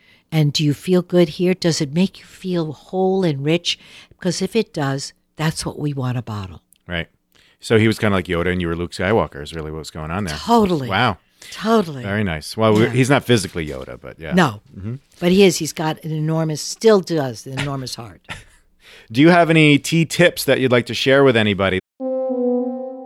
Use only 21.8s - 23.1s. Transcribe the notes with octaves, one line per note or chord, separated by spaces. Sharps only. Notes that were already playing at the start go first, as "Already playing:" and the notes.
C4
B3
C4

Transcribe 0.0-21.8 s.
And do you feel good here? Does it make you feel whole and rich? Because if it does, that's what we want to bottle. Right. So he was kind of like Yoda and you were Luke Skywalker, is really what was going on there. Totally. Wow. Totally. Very nice. Well, we he's not physically Yoda, but yeah. No, but he is. He's got an enormous, still does, an enormous heart. Do you have any tea tips that you'd like to share with anybody?